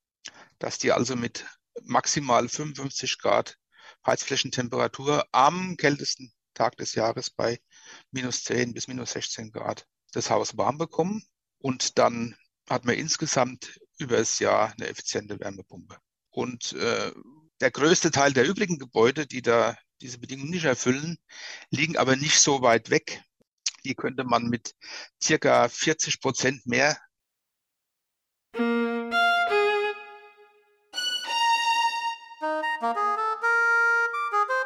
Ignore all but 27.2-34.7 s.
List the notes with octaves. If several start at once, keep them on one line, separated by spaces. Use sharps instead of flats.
A#3
F5
G#4
F#6
A#5
D#4
A#5
A#3
G#4
A4
A#4
D6
G#4
C5